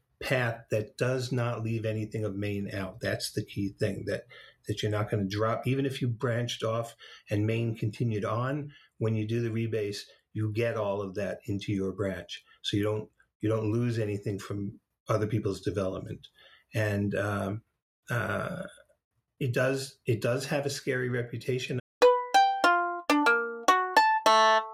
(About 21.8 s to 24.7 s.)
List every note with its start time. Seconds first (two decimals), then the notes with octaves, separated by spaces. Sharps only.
22.02 B4
22.34 G5
22.64 F4
23.10 D4
23.26 A#3
23.68 F#4
23.97 A5
24.26 A3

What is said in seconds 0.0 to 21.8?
path that does not leave anything of main out. That's the key thing that, that you're not going to drop. Even if you branched off and main continued on, when you do the rebase, you get all of that into your branch so you don't you don't lose anything from other people's development. And um, uh, it does it does have a scary reputation.